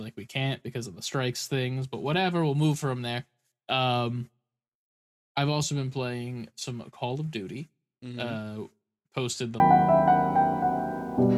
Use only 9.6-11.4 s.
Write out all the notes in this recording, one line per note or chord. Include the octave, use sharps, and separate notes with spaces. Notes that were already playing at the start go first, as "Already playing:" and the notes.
Already playing: D#2 D#3 F#3 G5 B5
F#5
E5
F#5
G5
F#5
B2 G3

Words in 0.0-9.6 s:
like we can't because of the strikes things. But whatever, we'll move from there. Um, I've also been playing some Call of Duty. Mhm. Uh, posted the